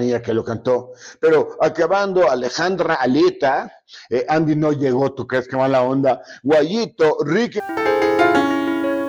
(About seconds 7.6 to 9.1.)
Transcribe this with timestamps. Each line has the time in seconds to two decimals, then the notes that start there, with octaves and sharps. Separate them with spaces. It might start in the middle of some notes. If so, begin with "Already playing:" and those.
Already playing: G4
7.69 E4
7.77 A4
7.85 G#4 C5
8.02 E4 G#4
8.19 E4 F4
8.35 C#4 E4
8.50 E4
8.68 E4
8.84 C#5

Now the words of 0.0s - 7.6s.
niña que lo cantó. Pero acabando, Alejandra Aleta, eh, Andy no llegó, tú crees que va la onda. Guayito, Ricky,